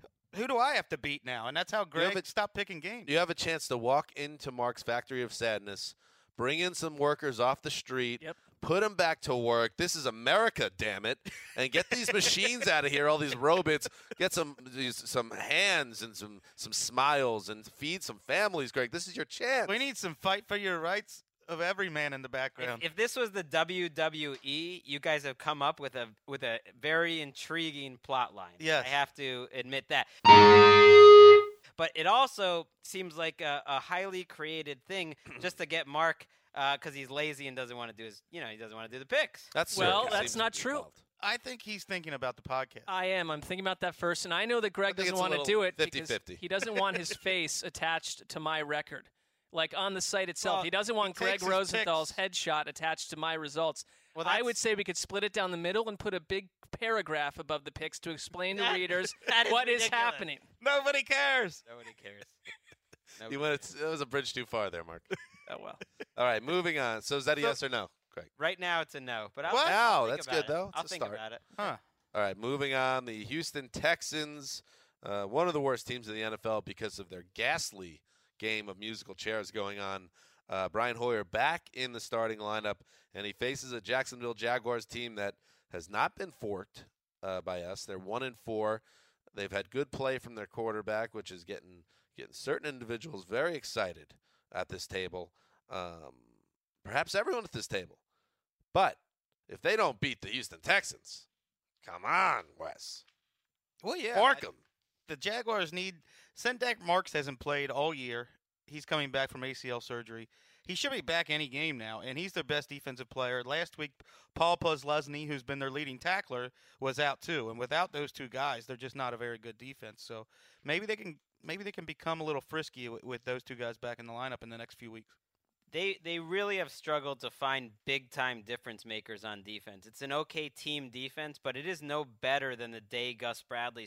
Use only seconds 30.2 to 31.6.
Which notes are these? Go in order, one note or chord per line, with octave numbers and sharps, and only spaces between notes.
G#4 A#5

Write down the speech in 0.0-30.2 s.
Who do I have to beat now? And that's how Greg have a- stopped picking games. You have a chance to walk into Mark's Factory of Sadness, bring in some workers off the street, Yep. put them back to work. This is America, damn it! And get these machines out of here. All these robots. Get some these, some hands and some some smiles and feed some families, Greg. This is your chance. We need some fight for your rights of every man in the background. If, if this was the WWE, you guys have come up with a with a very intriguing plot line. Yes. I have to admit that.